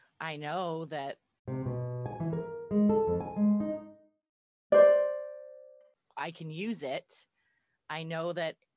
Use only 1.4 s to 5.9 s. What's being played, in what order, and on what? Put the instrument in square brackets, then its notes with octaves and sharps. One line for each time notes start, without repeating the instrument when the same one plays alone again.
[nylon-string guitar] C3
B2
G#5
E3
A#4
G#3
A4
F2
G#5
G#3
D#4
[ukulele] C5 D5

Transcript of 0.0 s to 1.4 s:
I know that